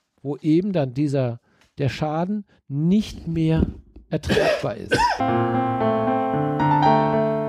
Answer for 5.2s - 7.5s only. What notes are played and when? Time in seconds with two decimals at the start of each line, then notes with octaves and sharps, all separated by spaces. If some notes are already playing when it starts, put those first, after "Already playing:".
Already playing: A2 C4 F5
5.28 A#2
5.54 C4
5.80 A3
6.07 C4
6.33 D3
6.60 D3 A#5
6.71 A5
6.82 A3 G5 A#5
7.13 A3